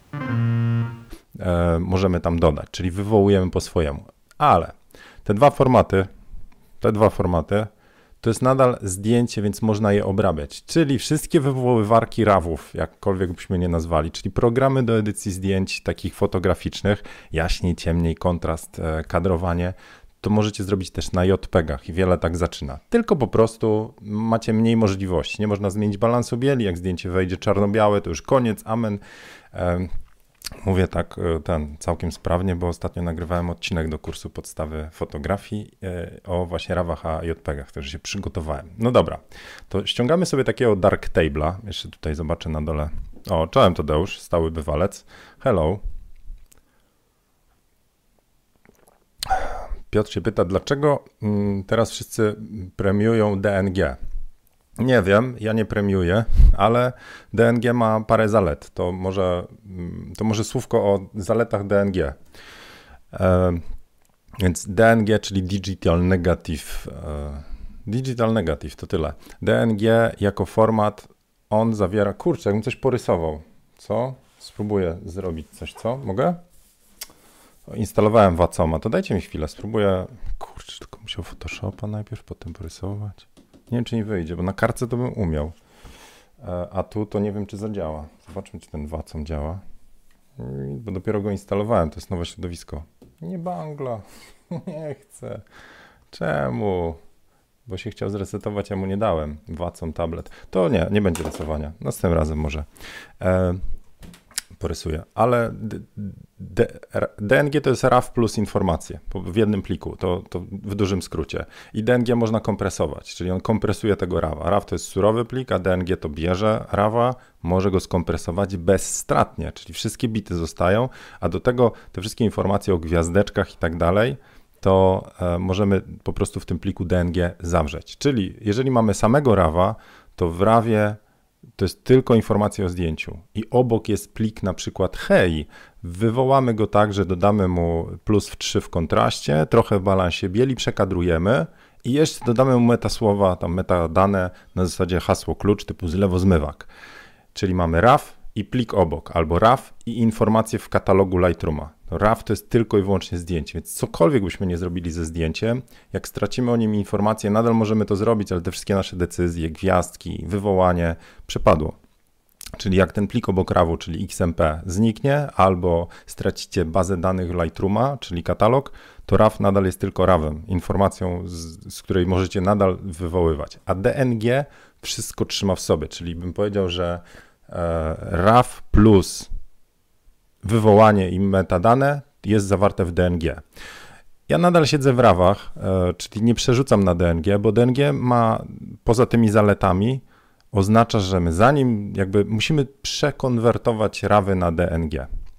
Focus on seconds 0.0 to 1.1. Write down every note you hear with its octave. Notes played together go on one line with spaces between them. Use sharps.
D3
C4
A#2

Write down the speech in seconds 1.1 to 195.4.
e, możemy tam dodać, czyli wywołujemy po swojemu. Ale te dwa formaty, te dwa formaty to jest nadal zdjęcie, więc można je obrabiać. Czyli wszystkie wywoływarki RAWów, jakkolwiek byśmy nie nazwali, czyli programy do edycji zdjęć takich fotograficznych, jaśniej, ciemniej, kontrast, e, kadrowanie, to możecie zrobić też na JPEGach i wiele tak zaczyna. Tylko po prostu macie mniej możliwości. Nie można zmienić balansu bieli, jak zdjęcie wejdzie czarno-białe, to już koniec, amen. Mówię tak e, ten całkiem sprawnie, bo ostatnio nagrywałem odcinek do kursu podstawy fotografii e, o właśnie rawach a JPEGach, także się przygotowałem. No dobra, to ściągamy sobie takiego Dark Table'a. Jeszcze tutaj zobaczę na dole. O, czołem Tadeusz, stały bywalec. Hello. Piotr się pyta, dlaczego mm, teraz wszyscy premiują DNG? Nie wiem, ja nie premiuję, ale DNG ma parę zalet. To może, mm, to może słówko o zaletach DNG. E, więc DNG, czyli Digital Negative. E, digital Negative to tyle. DNG jako format, on zawiera. Kurczę, jakbym coś porysował. Co? Spróbuję zrobić coś, co? Mogę? Instalowałem Wacoma, to dajcie mi chwilę, spróbuję. Kurczę, tylko musiał Photoshopa najpierw, potem porysować. Nie wiem, czy nie wyjdzie, bo na kartce to bym umiał. E, a tu to nie wiem, czy zadziała. Zobaczmy, czy ten Wacom działa. Bo dopiero go instalowałem, to jest nowe środowisko. Nie bangla, nie chcę. Czemu? Bo się chciał zresetować, a mu nie dałem. Wacom tablet. To nie, nie będzie rysowania. Następnym razem może. Porysuję, ale DNG to jest RAW plus informacje w jednym pliku, to, to w dużym skrócie. I DNG można kompresować, czyli on kompresuje tego RAWa. RAW to jest surowy plik, a DNG to bierze RAWa, może go skompresować bezstratnie, czyli wszystkie bity zostają, a do tego te wszystkie informacje o gwiazdeczkach i tak dalej, to e, możemy po prostu w tym pliku DNG zawrzeć. Czyli jeżeli mamy samego RAWa, to w RAWie to jest tylko informacja o zdjęciu. I obok jest plik na przykład hej, wywołamy go tak, że dodamy mu plus w 3 w kontraście, trochę w balansie bieli, przekadrujemy i jeszcze dodamy mu metasłowa, tam metadane na zasadzie hasło klucz typu zlewo zmywak. Czyli mamy RAW i plik obok, albo RAW i informacje w katalogu Lightrooma. RAW to jest tylko i wyłącznie zdjęcie, więc cokolwiek byśmy nie zrobili ze zdjęciem, jak stracimy o nim informację, nadal możemy to zrobić, ale te wszystkie nasze decyzje, gwiazdki, wywołanie przepadło. Czyli jak ten plik obok RAWu, czyli XMP zniknie, albo stracicie bazę danych Lightrooma, czyli katalog, to RAW nadal jest tylko RAWem, informacją, z, z której możecie nadal wywoływać. A DNG wszystko trzyma w sobie, czyli bym powiedział, że RAW plus wywołanie i metadane jest zawarte w DNG. Ja nadal siedzę w rawach, e, czyli nie przerzucam na DNG, bo DNG ma poza tymi zaletami oznacza, że my zanim jakby musimy przekonwertować rawy na DNG.